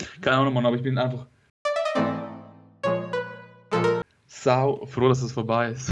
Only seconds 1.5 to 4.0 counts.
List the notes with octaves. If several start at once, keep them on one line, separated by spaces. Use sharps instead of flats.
D5
E5
D#5
G#2 E3 A3 C4 D5
A#2 F3 G#3 C#5
B4
A#2 F3 G#3 A4
A#4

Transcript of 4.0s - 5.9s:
sau froh, dass es vorbei ist.